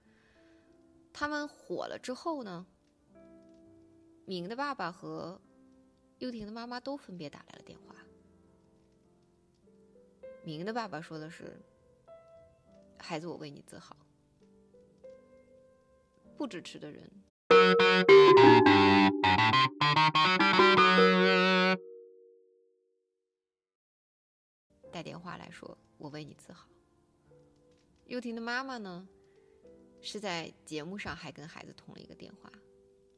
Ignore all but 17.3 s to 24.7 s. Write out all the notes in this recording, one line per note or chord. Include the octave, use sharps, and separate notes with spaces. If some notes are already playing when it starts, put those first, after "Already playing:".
F#3 A#4
F#3
D3 G4
F#4
A#2
D4
D#4
G2 D4
F#2
A2
C3
D3
D#3
D#3
F#3
G3 D#4
F#3
G3 F#4
F#3 A4
A#4